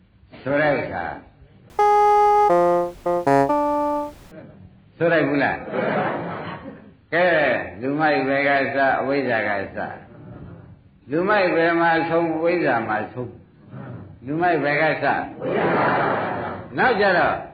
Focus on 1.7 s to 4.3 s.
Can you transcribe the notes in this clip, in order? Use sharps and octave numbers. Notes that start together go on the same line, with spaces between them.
G#4
F3
F3
C#3
D4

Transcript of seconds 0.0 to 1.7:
ဆိုတဲ့ဥစ္စာ